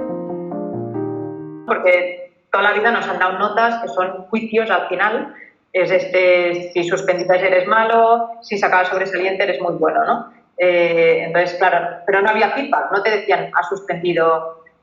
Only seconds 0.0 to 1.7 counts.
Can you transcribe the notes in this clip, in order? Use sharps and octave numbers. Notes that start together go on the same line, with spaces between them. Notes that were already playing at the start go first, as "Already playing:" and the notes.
Already playing: A#3 C4 D#4
F3
F3
G#3 D4 F4
A#2
D#3 D#4 G4
D#3
D#3